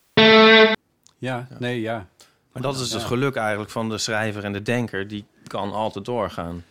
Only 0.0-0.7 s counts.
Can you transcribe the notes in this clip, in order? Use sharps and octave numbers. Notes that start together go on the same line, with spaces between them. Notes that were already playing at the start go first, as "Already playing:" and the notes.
A3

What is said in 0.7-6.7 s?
Ja, nee, ja. Maar dat is het geluk eigenlijk van de schrijver en de denker. Die kan altijd doorgaan.